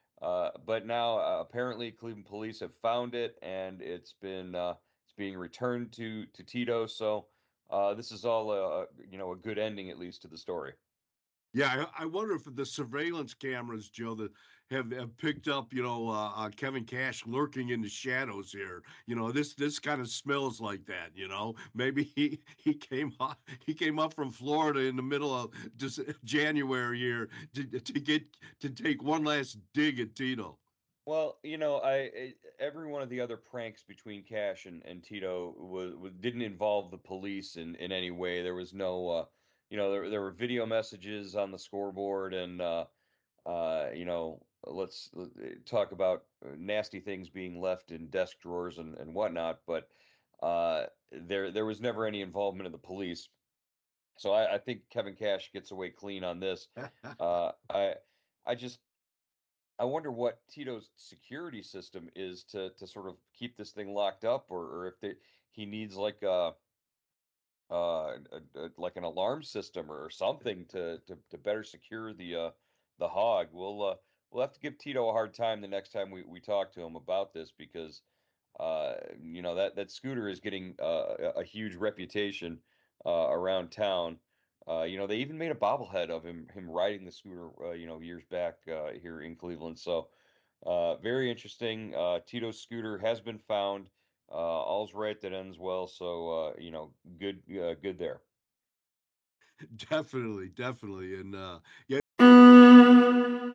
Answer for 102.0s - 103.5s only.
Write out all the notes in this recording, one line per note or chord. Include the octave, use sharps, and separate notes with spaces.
B3